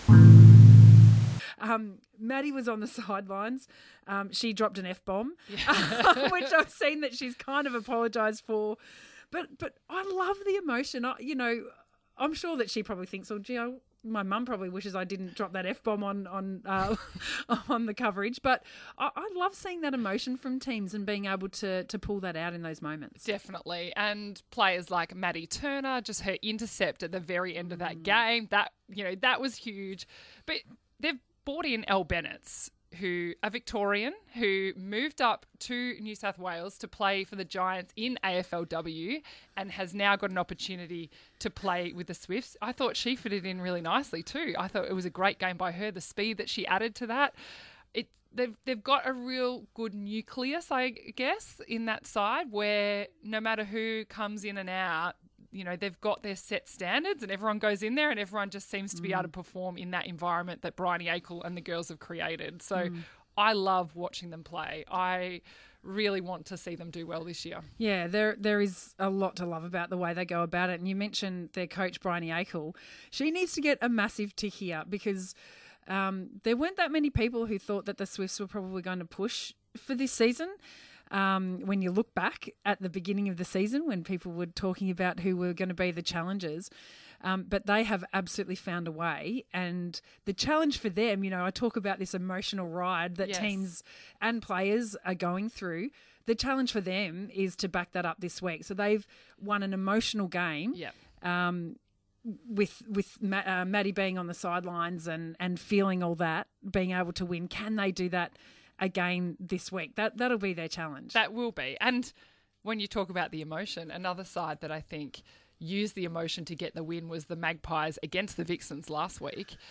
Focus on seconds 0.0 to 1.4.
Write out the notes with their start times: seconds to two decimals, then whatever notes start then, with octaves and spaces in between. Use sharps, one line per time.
0.09 A2 C3 E3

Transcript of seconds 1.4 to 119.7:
Um, Maddie was on the sidelines. Um, she dropped an f bomb, which I've seen that she's kind of apologised for. But but I love the emotion. I, you know, I'm sure that she probably thinks, oh, gee, I, my mum probably wishes I didn't drop that f bomb on on uh, on the coverage. But I, I love seeing that emotion from teams and being able to to pull that out in those moments. Definitely. And players like Maddy Turner, just her intercept at the very end of that game, that you know, that was huge. But they've brought in Elle Bennetts who a Victorian who moved up to New South Wales to play for the Giants in AFLW and has now got an opportunity to play with the Swifts. I thought she fitted in really nicely too. I thought it was a great game by her. The speed that she added to that, it they've they've got a real good nucleus, I guess, in that side where no matter who comes in and out, you know they've got their set standards, and everyone goes in there, and everyone just seems to be able to perform in that environment that Briony Akle and the girls have created. So. I love watching them play. I really want to see them do well this year. Yeah, there there is a lot to love about the way they go about it. And you mentioned their coach Briony Akle. She needs to get a massive tick here because um, there weren't that many people who thought that the Swifts were probably going to push for this season. Um, when you look back at the beginning of the season, when people were talking about who were going to be the challengers, um, but they have absolutely found a way. And the challenge for them, you know, I talk about this emotional ride that Yes. teams and players are going through. The challenge for them is to back that up this week. So they've won an emotional game Yep. um, with with Ma- uh, Maddie being on the sidelines and and feeling all that, being able to win. Can they do that again this week? That that'll be their challenge. That will be. And when you talk about the emotion, another side that I think use the emotion to get the win was the Magpies against the Vixens last week.